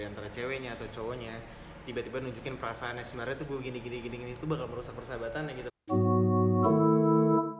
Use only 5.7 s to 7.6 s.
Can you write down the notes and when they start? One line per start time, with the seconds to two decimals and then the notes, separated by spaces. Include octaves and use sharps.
5.90 G#2 F#3 B3 F#4
6.64 D#3 A3 E4 A4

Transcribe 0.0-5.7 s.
antara ceweknya atau cowoknya tiba-tiba nunjukin perasaannya sebenarnya tuh gue gini gini gini gini itu bakal merusak persahabatannya gitu